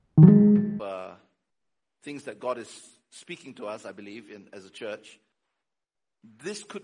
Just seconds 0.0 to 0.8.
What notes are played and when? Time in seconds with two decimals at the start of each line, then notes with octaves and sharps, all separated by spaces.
0.18 D#3
0.23 F#3
0.28 G#3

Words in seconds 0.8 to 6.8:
uh, things that God is speaking to us, I believe, in, as a church, this could